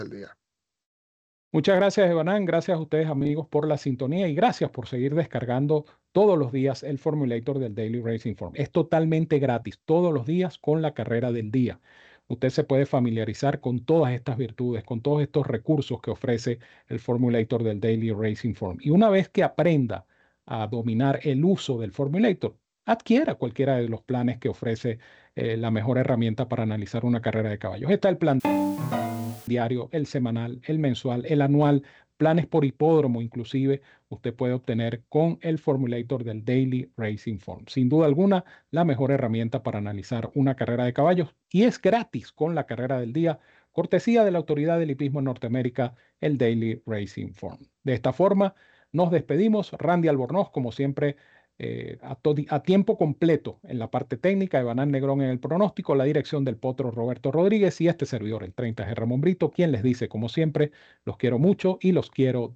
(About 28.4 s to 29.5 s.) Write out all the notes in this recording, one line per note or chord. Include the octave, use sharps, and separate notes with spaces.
G2 D4 G#5 A5
B2 D#3
A2 A#3 D#5 F5 F#5 B5